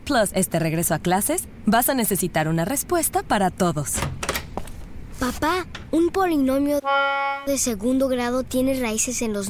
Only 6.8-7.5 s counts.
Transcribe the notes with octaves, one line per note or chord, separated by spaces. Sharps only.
C#4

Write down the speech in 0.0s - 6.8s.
Plus este regreso a clases, vas a necesitar una respuesta para todos. Papá, ¿un polinomio